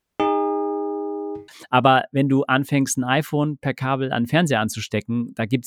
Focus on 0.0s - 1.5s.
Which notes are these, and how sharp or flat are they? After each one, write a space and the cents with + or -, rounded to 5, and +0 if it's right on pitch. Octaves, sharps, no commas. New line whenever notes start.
D#4 +0 G#4 -35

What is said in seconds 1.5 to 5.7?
Aber wenn du anfängst, ein iPhone per Kabel an den Fernseher anzustecken, da gibt